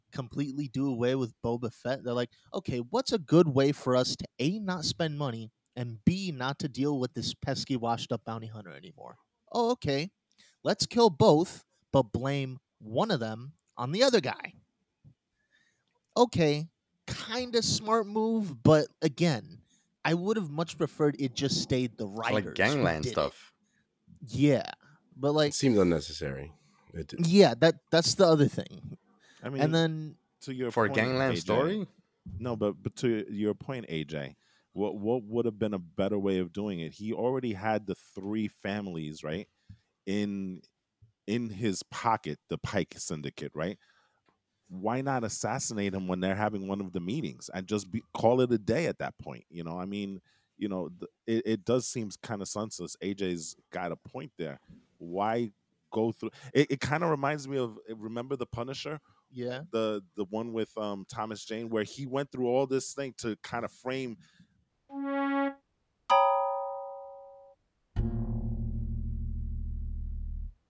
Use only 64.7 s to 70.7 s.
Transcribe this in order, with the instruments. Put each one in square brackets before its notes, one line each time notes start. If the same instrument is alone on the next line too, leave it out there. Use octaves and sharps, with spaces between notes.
[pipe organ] C#4
[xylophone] C#5 G5 A#5 B5 D#6
[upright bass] D1 A#2